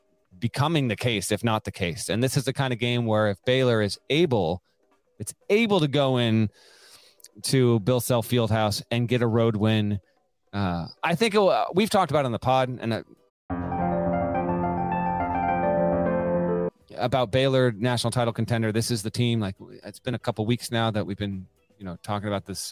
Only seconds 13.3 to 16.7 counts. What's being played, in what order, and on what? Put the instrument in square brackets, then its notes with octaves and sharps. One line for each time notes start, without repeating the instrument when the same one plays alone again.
[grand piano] F2
F1
[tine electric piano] G5
[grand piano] F3 [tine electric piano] F5
[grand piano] F1 [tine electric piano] D5
[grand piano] F2
[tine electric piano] F5
[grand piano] F2
[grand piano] F3 [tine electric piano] G5
[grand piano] F2 [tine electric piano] A5
[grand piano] F1 [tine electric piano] F5
[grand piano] F1 [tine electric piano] G5
[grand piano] F3 [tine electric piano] A5
[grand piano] F1 [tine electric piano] G5
[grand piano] F2 [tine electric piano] F5
[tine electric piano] A5
[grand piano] F2 [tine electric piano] G5
[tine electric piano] F5
[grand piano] F3 [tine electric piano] G5
[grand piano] A3 [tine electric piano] D5
[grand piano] F3
F2
[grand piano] A3 [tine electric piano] C5
[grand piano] F3
F3
[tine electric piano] A4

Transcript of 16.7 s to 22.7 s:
about Baylor national title contender. This is the team. Like it's been a couple weeks now that we've been, you know, talking about this